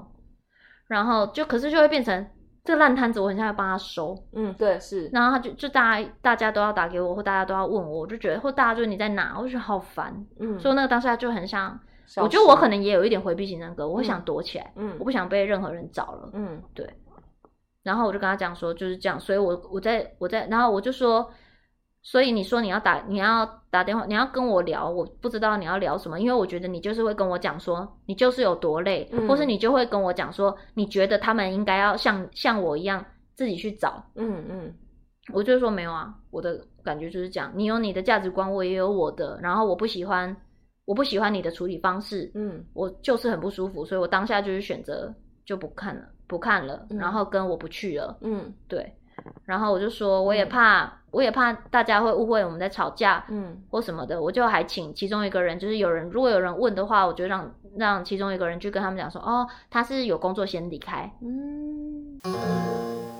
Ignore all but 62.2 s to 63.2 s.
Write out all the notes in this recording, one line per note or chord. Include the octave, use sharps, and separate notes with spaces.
F#3
A#2
F2
A#2